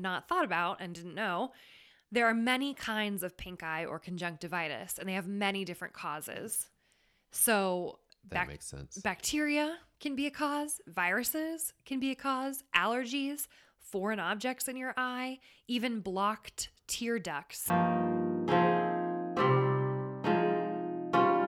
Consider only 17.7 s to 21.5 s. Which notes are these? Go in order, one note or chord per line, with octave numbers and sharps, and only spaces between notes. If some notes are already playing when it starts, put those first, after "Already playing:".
Already playing: G2 F3 A#3 D#4
F3 C4 D#4 G#4
C3 G3 C4 G4
F3 G#3 D#4
G3 C#4 F4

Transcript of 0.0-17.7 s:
not thought about and didn't know. There are many kinds of pink eye or conjunctivitis, and they have many different causes. So That bac- makes sense. bacteria can be a cause, viruses can be a cause, allergies, foreign objects in your eye, even blocked tear ducts